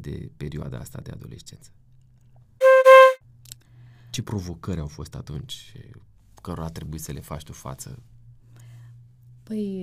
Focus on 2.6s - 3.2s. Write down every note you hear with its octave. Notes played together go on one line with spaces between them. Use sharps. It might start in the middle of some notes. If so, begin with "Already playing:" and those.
C5
C5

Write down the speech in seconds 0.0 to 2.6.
de perioada asta de adolescență?